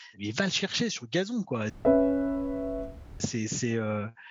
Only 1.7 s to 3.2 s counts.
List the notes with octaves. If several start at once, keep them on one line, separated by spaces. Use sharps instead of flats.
C#4 B4 E5